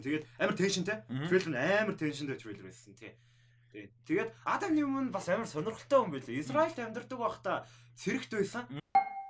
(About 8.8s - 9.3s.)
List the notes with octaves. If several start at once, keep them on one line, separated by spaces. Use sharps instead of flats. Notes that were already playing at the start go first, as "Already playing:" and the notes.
G5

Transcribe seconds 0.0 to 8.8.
Тэгээд амар теншнтэй. Трейлер амар теншнтэй трейлер байсан тий. Тэгээд Адам Ньюман бас амар сонирхолтой хүн байлээ. Израильд амьдардаг байхдаа цэрэгт байсан.